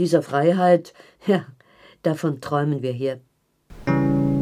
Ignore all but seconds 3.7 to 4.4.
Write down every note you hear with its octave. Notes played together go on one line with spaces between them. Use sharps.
C#3 E3 G3 C#4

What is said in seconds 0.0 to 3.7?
dieser Freiheit, ja, davon träumen wir hier.